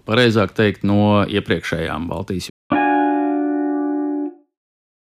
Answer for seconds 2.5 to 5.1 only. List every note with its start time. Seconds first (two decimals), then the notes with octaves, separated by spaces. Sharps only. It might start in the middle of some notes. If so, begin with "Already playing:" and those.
2.72 D4 F4 F#4 G#5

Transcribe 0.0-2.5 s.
pareizāk teikt, no iepriekšējām Baltijas